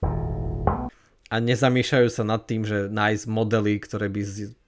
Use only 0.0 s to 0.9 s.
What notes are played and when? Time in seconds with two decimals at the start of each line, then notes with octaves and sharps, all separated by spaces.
0.02 D#1 G#1 E2 A#2
0.70 B1 A3 B3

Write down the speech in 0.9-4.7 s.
a nezamýšľajú sa nad tým, že nájsť modely, ktoré by